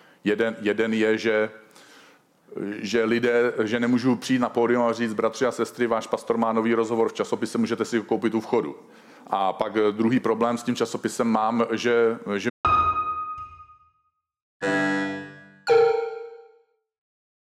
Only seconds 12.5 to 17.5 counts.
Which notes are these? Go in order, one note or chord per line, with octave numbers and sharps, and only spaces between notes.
D#6
G2 D3 G3 B4 D5 E5 G#6
A4 A#4 G5 F6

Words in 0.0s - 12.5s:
Jeden, jeden je, že že lidé, že nemůžu přijít na pódium a říct, bratři a sestry, váš pastor má nový rozhovor v časopise, můžete si ho koupit u vchodu. A pak druhý problém s tím časopisem mám, že, že